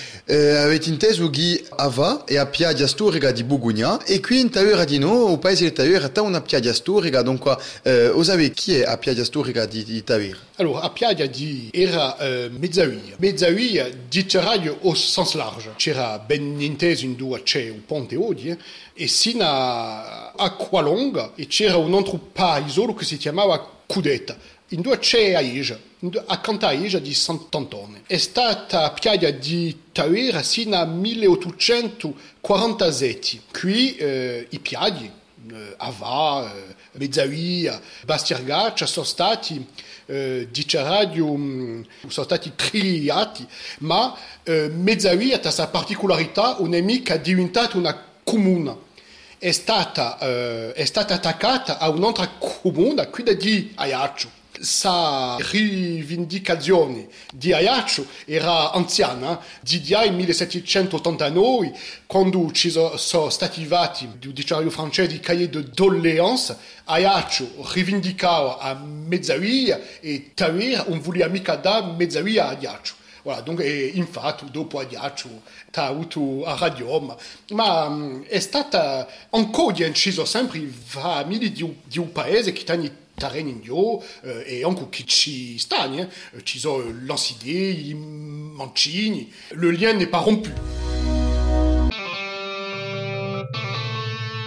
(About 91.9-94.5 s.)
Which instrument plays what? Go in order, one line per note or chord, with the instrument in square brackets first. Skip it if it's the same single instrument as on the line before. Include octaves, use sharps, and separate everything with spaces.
[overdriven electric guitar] A3
G3
F3
G3
[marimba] A#2 D3
A#2 D3
C3
A#2
C3
[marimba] A#2 [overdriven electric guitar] A3
[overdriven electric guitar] G3
[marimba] A#2 [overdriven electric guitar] A3
[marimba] A2